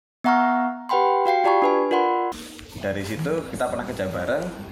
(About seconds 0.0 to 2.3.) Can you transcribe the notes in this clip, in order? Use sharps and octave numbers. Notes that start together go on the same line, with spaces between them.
B3 E5 F#5 A#5 C#6 F6
G4 B4 F#5 G5 B5 C6
F#4 F5 G5 C7
F4 G4 D5 A5 B5 C#6
D4 B4 G#5
F4 A#4 D5 F#5 B5 C6